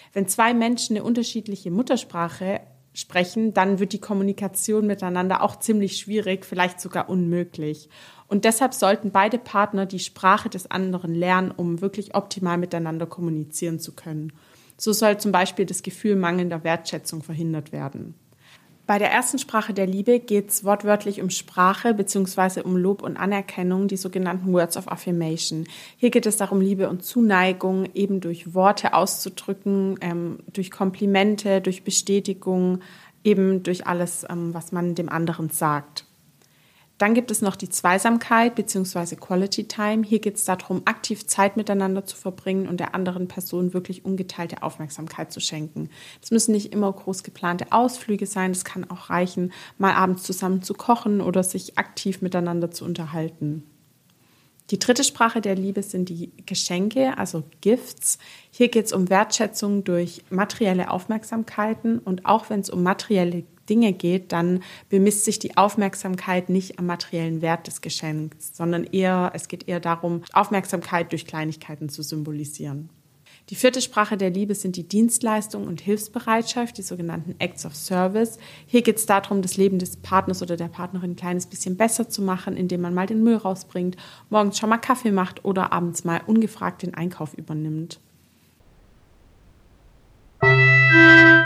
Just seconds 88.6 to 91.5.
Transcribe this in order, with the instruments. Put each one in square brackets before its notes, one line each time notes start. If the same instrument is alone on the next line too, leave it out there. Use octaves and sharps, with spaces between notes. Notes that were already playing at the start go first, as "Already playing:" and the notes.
[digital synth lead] C3 [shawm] E5
[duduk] E4 [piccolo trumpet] G6